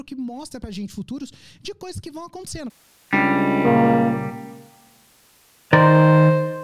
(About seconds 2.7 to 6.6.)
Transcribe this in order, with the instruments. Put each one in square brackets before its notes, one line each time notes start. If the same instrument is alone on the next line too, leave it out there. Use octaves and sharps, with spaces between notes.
[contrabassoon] C#2 [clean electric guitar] G3 [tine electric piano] G#3 D4
[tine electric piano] A#2 C#3 [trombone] A#3
[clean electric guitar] D#3 A#4 D5 [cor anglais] C5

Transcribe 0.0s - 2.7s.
que mostra pra gente futuros de coisas que vão acontecendo.